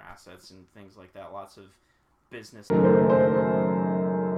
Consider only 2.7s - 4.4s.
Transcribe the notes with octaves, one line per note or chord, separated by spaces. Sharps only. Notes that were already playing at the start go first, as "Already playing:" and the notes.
Already playing: F#1 F#2 D#3 A3 A#4
C5
C5